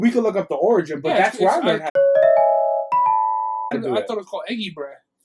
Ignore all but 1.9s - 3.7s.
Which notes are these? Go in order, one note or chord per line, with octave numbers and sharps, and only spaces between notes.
C#5
D#5
E5
G#5
B5
A5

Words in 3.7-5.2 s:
to do I it. I thought it was called eggy bread.